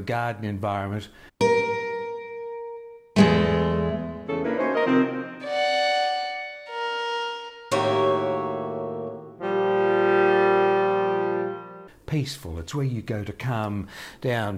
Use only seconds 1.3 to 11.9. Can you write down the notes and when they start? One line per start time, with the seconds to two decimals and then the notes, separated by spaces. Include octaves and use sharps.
1.41 A#4
3.16 E2 G#3 A3
4.28 E2 C#3 E3 A3 C#4 A4
4.44 A#3 C#4 D4 E4 A#4 B4
4.57 C#4 D#4 F#4 C5
4.74 A#4 D#5
4.86 C3 D#3 F3 C4
5.45 D5 F#5
6.70 A#4
7.71 D#2 A2 A#3 F#4 C#5 E5
9.39 A#2 F3 G3